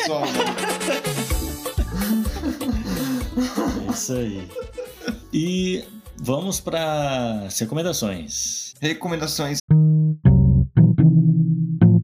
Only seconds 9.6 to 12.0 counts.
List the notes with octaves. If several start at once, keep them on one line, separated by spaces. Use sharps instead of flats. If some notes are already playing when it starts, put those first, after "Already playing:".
D#3
F1 C2 C3 F#3
A#2 D#3 E3 F#3
C3 D#3 E3
A2 E3 F3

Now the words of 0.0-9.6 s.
sua mão. é isso aí. E vamos para as recomendações. Recomendações,